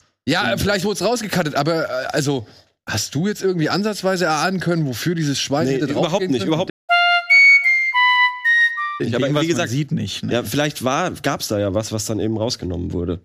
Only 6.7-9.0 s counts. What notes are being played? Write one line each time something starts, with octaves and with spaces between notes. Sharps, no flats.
F5
C#7
C7
B5
A#6
D6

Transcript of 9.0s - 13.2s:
nicht. Aber wie gesagt, man sieht nicht. Ne? ja, vielleicht war, gab's da ja was, was dann eben rausgenommen wurde.